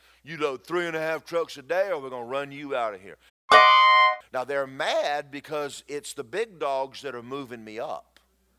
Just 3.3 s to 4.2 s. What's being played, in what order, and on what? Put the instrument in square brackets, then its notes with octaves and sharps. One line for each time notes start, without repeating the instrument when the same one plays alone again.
[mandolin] D#5 F#5 D6 [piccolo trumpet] C6